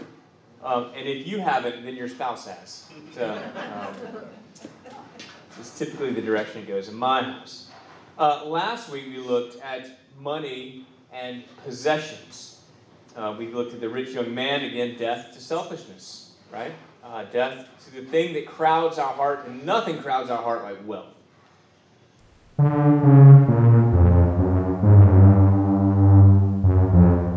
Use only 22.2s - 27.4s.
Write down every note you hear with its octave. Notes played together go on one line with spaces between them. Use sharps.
D3
C#3
A#2
F2
F#2
G#2
G2
F#2
G2
F#2
F2